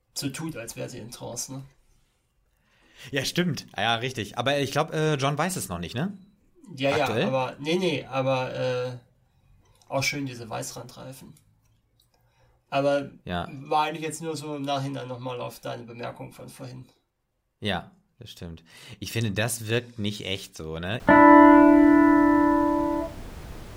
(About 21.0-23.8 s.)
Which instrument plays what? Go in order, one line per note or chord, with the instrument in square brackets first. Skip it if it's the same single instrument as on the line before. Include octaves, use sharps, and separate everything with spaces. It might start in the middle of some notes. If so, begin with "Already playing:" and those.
[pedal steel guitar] D4 E4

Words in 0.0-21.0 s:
so tut, als wäre sie in Trance, ne? Ja, stimmt. Ja, richtig. Aber ich glaube, äh, John weiß es noch nicht, ne? Ja, Aktuell? ja, aber nee, nee, aber äh, auch schön diese Weißrandreifen. Aber ja. war eigentlich jetzt nur so im Nachhinein nochmal auf deine Bemerkung von vorhin. Ja, das stimmt. Ich finde, das wirkt nicht echt so, ne?